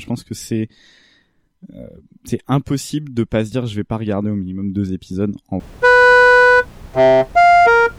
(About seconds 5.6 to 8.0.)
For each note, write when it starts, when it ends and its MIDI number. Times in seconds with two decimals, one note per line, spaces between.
5.83 6.59 71
6.96 7.21 48
7.36 7.66 77
7.66 7.86 70